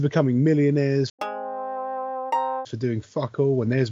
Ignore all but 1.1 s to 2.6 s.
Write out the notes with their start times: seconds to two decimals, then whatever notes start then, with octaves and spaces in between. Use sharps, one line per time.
1.21 G#3 C4
2.32 C4 A#5